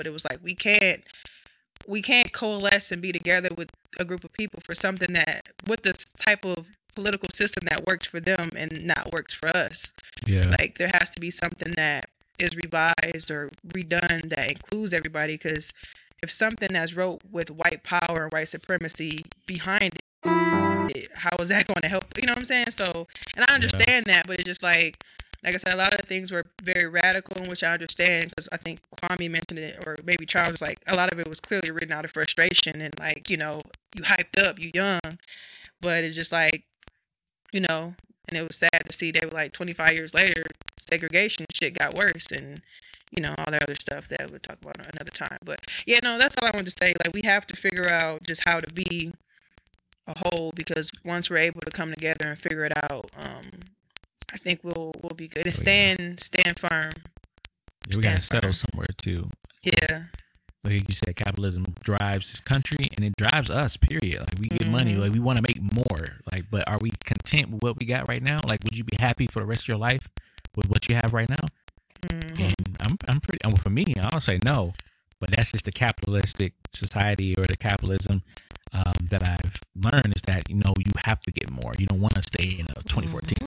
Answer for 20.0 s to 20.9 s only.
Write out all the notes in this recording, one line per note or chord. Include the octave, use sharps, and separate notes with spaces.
F3 E4
G2